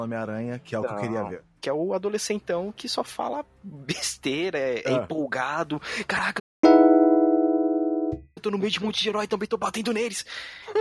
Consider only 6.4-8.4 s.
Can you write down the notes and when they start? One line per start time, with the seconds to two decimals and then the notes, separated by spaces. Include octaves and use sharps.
6.63 D#4 E4 G#4 B4 E5 F#5